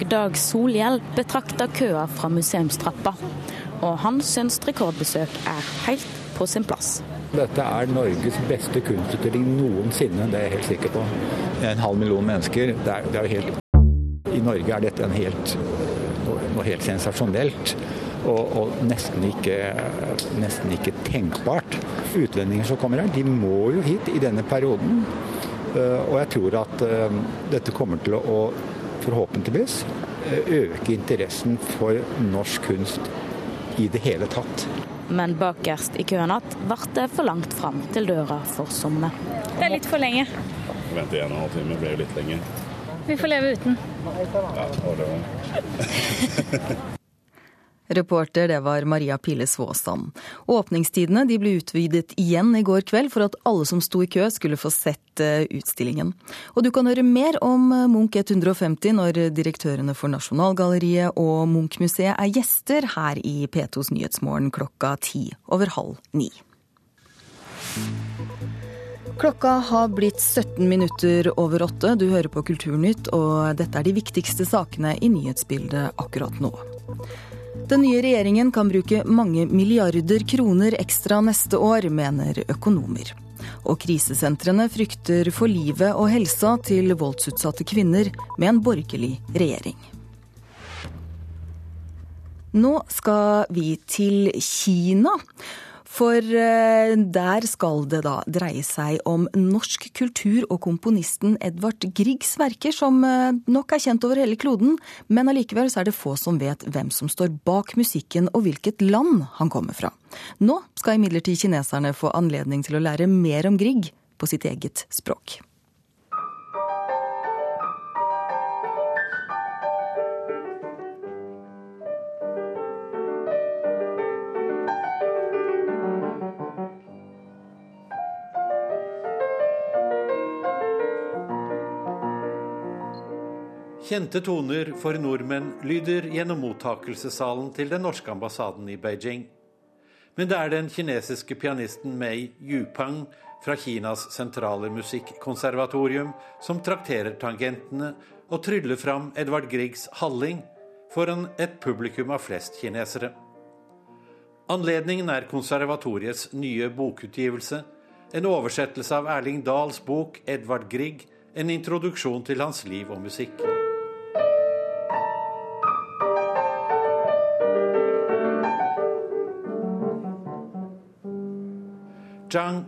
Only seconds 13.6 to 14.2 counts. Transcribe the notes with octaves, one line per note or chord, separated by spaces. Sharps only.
D2